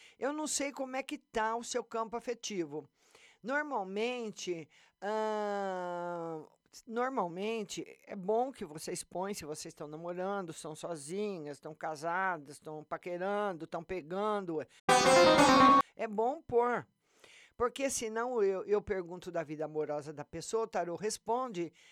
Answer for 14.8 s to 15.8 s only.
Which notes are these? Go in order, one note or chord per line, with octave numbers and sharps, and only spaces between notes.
B3 G4
C4 F#4
F4
D#4
C#4 D4
C4
C4